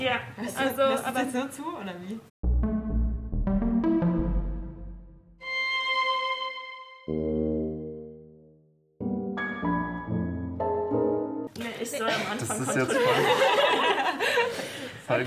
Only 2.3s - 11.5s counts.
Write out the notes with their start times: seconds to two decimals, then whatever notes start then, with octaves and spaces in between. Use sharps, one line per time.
2.43 B1
2.63 A3
2.90 A#1
3.32 E1
3.47 G3
3.62 A#3
3.84 E4
4.02 F3
4.18 G1
5.43 C5 C6
7.07 D#2
9.00 G3 A#3 B3
9.37 D6 G#6 C#7
9.62 A#1 D4 B5
10.07 F2 A2
10.60 G#4 C5 E5 A5
10.91 C#4 D#4 G#4 A#4 B4 D#5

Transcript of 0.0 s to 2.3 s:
Ja. Also, Lässt aber. das jetzt so zu, oder wie?